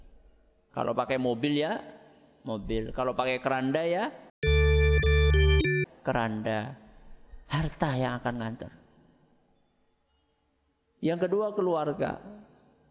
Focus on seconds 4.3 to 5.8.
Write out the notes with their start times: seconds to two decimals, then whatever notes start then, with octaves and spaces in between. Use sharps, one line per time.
4.43 D2 D3 A4
5.03 D2 D3 A4
5.34 G4
5.60 D#4
5.64 D3 F#4